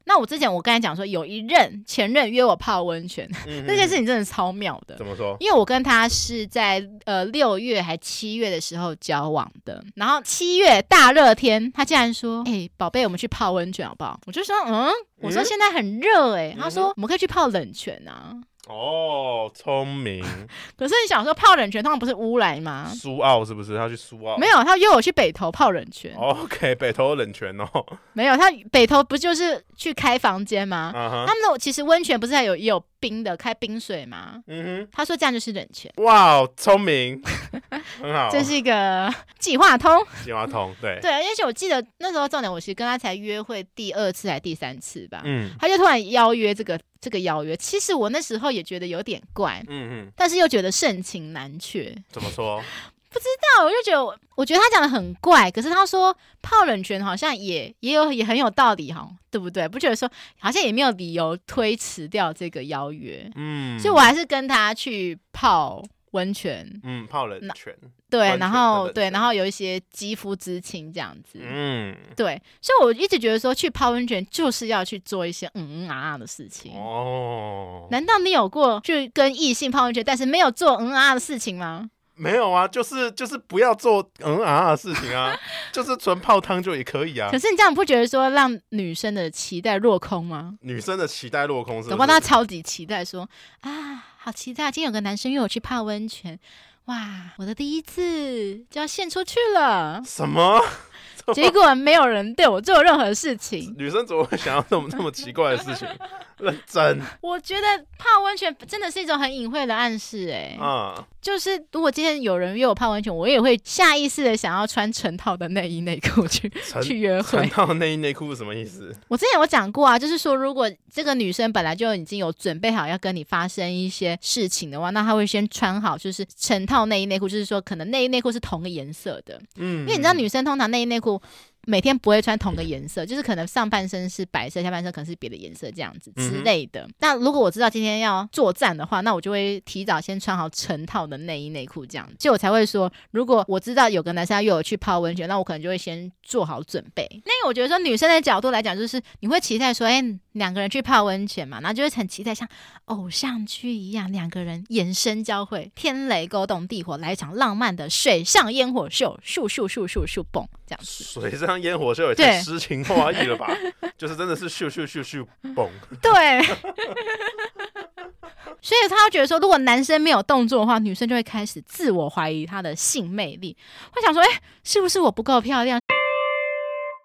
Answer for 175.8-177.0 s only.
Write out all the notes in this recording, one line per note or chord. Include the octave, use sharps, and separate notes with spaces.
C5 D5